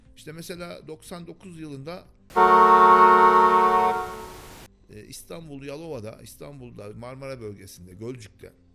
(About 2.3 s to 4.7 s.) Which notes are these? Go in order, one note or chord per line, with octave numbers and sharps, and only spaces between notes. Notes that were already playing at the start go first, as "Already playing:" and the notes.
F#3 A3 F#4 A#4